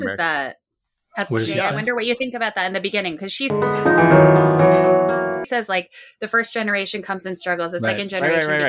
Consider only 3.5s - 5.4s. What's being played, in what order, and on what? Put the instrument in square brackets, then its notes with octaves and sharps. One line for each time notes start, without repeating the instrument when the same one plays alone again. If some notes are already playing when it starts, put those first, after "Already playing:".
Already playing: [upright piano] D3 [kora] G#3
[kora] B3
[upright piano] F3 [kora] D#4
[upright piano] E3
[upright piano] D#3 [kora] F#3
[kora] B3
[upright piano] E3 [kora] F#3
[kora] F#3
A#3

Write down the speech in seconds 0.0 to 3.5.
America- that. At, What does I wonder what you think about that in the beginning because she